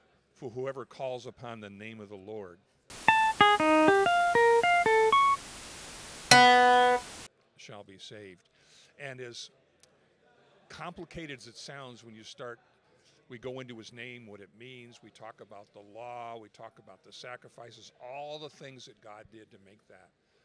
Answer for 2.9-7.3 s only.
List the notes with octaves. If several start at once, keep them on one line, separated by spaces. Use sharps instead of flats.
A5
G#4
D#4
G4
F5
A#4
F5
A4
C#6
B3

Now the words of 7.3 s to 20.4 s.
shall be saved. And as complicated as it sounds when you start we go into his name, what it means. We talk about the law. We talk about the sacrifices, all the things that God did to make that.